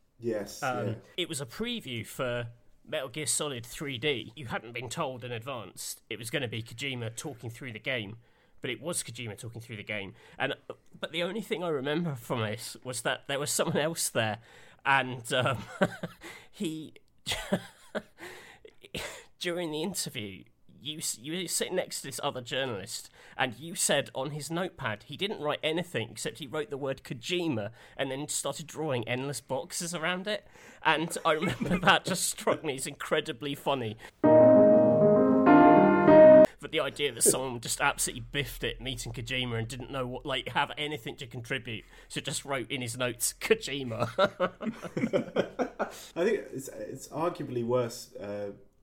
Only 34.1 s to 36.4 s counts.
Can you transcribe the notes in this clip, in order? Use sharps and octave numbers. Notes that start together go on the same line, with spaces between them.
A#2 D#4
C4
G#3
A#2
D#3
G#3
C4
G#3
D#3 D4 F4
D#3
G3
D#3
G3 D#4
C3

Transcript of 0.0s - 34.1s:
Yes. um, yeah. it was a preview for Metal Gear Solid 3D. You hadn't been told in advance it was going to be Kojima talking through the game, but it was Kojima talking through the game. And but the only thing I remember from this was that there was someone else there, and um, he during the interview. You, you sitting next to this other journalist, and you said on his notepad he didn't write anything except he wrote the word Kojima and then started drawing endless boxes around it. And I remember that just struck me as incredibly funny.